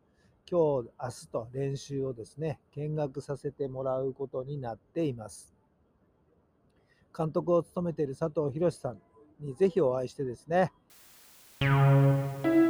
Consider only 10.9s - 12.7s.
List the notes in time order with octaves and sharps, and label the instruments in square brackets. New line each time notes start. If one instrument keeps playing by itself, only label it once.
[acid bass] C#3
[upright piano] E4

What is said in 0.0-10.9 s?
今日明日と練習をですね見学させてもらうことになっています。監督を務めている佐藤博さんにぜひお会いしてですね、